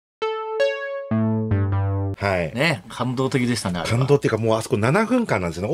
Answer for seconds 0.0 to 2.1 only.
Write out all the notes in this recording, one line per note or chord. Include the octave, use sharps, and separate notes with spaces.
A4
C#5
A2
G2
G2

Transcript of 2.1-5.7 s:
はいね、感動的でしたね、感動っていうかもうあそこ7分間なんですよね。